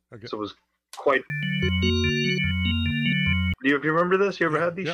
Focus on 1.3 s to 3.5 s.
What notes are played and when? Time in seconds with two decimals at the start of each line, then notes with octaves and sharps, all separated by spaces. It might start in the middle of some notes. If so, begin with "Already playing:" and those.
Already playing: D3
1.43 F#3
1.62 F2 F#4
1.83 A#3 F#4
2.04 D3
2.24 F#3
2.44 F2
2.65 A#3
2.86 D3
3.06 F#3
3.26 F2